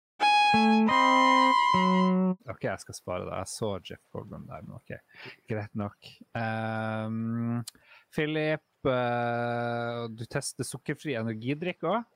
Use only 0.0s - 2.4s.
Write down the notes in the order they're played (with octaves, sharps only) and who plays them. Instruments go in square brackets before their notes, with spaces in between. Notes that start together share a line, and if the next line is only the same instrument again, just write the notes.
[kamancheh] G#5
[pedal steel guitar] A3
[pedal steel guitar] C4 D#5 [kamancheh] B5 C6
[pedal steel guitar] F#3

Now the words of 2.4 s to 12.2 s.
OK, jeg skal spare det. Jeg så Jeff Goldman der, men OK. Greit nok. Um, Philip, eh, du tester sukkerfri energidrikk òg?